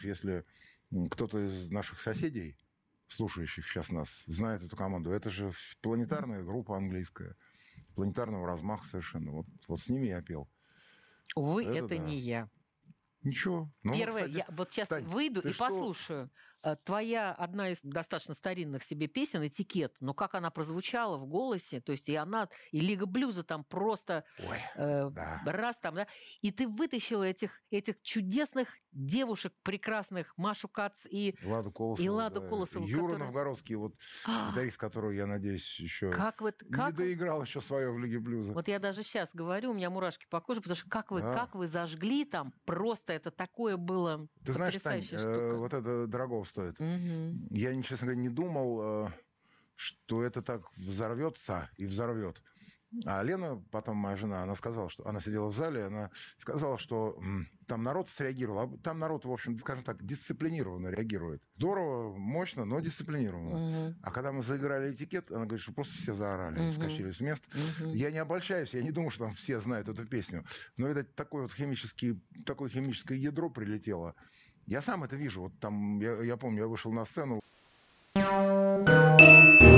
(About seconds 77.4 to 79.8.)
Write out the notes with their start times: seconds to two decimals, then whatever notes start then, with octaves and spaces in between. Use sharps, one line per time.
78.16 G3
78.87 D#3 B4 F#6
79.19 D#4 E4 D#5 E7
79.60 A1 D#2 A#2 G4